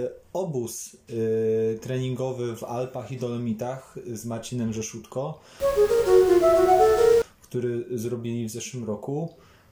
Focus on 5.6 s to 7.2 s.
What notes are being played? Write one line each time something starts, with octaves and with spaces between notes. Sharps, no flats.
C#5
G#4
A#4
F#4
F4
E5
F#4
F#5
A4
A#4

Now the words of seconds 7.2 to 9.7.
który zrobili w zeszłym roku